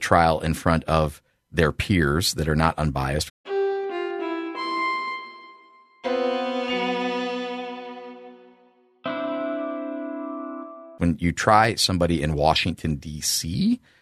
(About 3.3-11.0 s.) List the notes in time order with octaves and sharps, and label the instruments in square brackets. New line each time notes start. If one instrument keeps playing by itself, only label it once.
[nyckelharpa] G4
F4
E4
C6
[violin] B3 [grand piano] C4 F4 B4
[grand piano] F#3 C#7 F7
[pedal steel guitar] C4 D4 E4 [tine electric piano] E5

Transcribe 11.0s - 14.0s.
When you try somebody in Washington, D.C.,